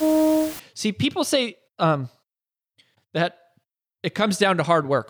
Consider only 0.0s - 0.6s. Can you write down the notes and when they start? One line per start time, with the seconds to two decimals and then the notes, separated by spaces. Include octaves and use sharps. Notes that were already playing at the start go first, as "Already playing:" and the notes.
Already playing: D#4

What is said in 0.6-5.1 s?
See, people say um, that it comes down to hard work.